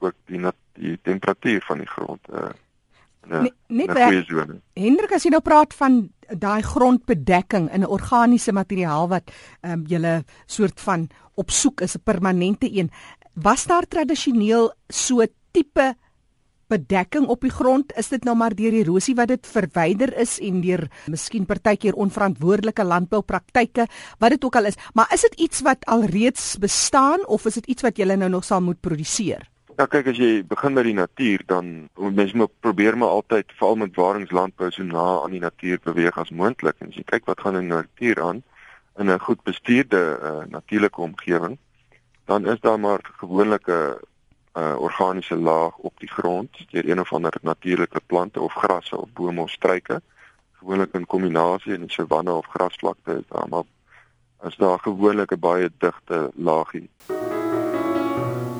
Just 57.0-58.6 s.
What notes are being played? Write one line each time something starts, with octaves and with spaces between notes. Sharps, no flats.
D#4 F#4
A#2
E4 G#4
A#2 D#4 F#4
C#4 E4
A#2
C#4
B2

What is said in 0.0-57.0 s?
ook die nat die temperatuur van die grond uh Net net Hendrik as jy nou praat van daai grondbedekking in 'n organiese materiaal wat ehm um, julle soort van op soek is 'n permanente een. Was daar tradisioneel so tipe bedekking op die grond? Is dit nou maar deur erosie wat dit verwyder is en deur miskien partykeer onverantwoordelike landboupraktyke wat dit ook al is, maar is dit iets wat alreeds bestaan of is dit iets wat julle nou nog sal moet produseer? Ja kyk as jy begin met die natuur dan mens moet probeer maar altyd veral met waringslandbou so na aan die natuur beweeg as moontlik en as jy kyk wat gaan in die natuur aan in 'n goed bestuurde uh, natuurlike omgewing dan is daar maar gewoonlike uh, organiese laag op die grond deur een of ander natuurlike plante of grasse of bome of struike gewoonlik in kombinasie in savanne of grasvlakte is daar maar as daar gewoonlik 'n baie digte laagie